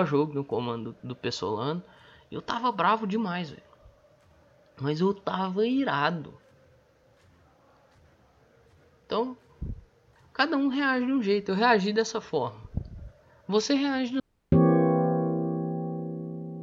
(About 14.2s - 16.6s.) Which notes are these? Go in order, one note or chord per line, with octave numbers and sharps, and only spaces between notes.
E3 A#3 C4 G4 C#5